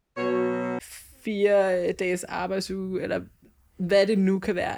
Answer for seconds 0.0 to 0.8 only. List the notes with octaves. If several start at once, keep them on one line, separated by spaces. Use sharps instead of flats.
B2 F#3 C#5